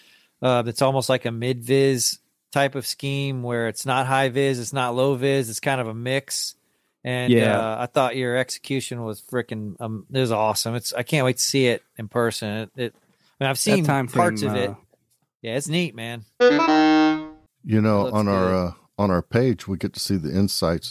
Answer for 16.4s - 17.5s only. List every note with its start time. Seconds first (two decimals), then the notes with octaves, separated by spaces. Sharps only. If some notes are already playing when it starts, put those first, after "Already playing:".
16.41 B3
16.50 D3
16.59 E4
16.68 D#3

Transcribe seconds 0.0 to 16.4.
Uh, it's almost like a mid vis type of scheme where it's not high vis, it's not low vis, it's kind of a mix. And Yeah. uh, I thought your execution was freaking. Um, it was awesome. It's I can't wait to see it in person. It, it I mean, I've seen time parts frame, of it. uh, Yeah, it's neat, man.